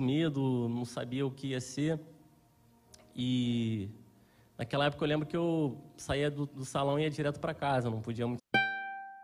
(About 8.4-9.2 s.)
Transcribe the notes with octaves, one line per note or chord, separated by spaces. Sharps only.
G5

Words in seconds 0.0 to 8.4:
medo, não sabia o que ia ser. E Naquela época eu lembro que eu saía do, do salão e ia direto para casa, não podia muito